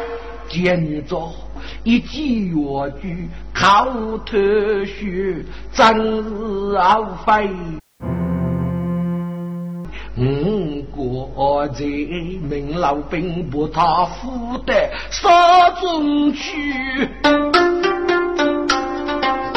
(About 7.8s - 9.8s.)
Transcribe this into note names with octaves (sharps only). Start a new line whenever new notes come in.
E2 C3 F3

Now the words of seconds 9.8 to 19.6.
五国在民老兵不他负得手中去，